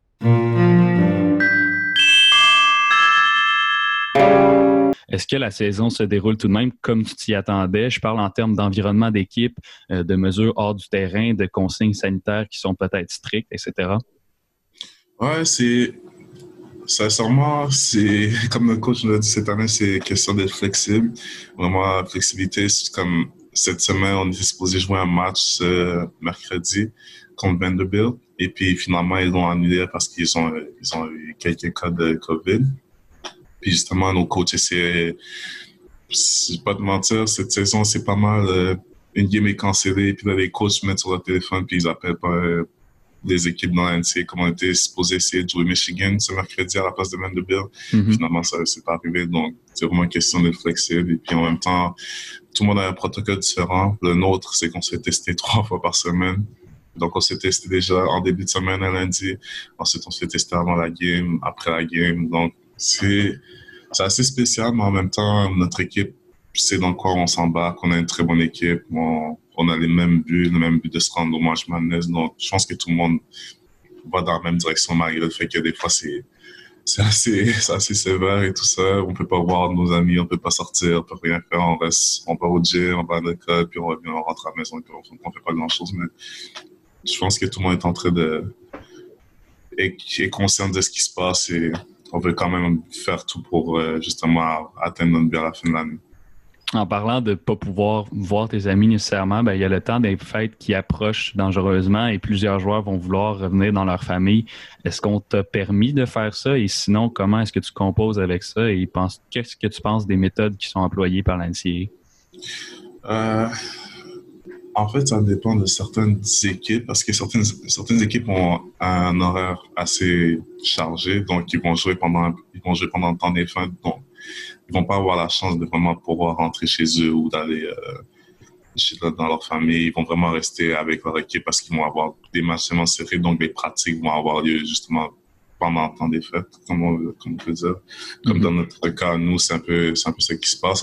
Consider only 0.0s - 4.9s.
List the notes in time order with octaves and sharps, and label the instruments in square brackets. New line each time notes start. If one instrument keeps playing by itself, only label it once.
[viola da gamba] A#2
F3
G2
[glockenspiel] G6 B6
[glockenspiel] G#6 [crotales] E7 G7
[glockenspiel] D6 [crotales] C7
[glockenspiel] E6 A6 G7 [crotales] G#6
[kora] C#3 G3